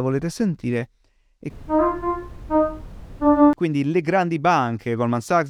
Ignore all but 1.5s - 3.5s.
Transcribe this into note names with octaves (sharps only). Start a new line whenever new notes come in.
D#4
F4
F4
D#4
D4
D4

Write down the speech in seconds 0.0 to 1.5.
volete sentire. E